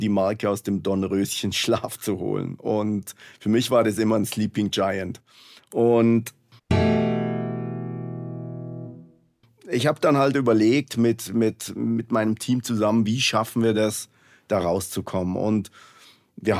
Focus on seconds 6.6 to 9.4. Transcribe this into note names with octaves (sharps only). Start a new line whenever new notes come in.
B2 E3 A3 E4 G4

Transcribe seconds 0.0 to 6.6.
die Marke aus dem Dornröschen Schlaf zu holen. Und für mich war das immer ein Sleeping Giant. Und